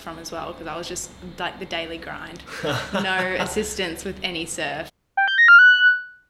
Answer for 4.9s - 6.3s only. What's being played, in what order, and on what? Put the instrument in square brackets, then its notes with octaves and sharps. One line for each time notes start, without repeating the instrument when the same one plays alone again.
[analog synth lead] G5
G6
A#6
F6
F#6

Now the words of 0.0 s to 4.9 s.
from as well because I was just like the daily grind, no assistance with any surf.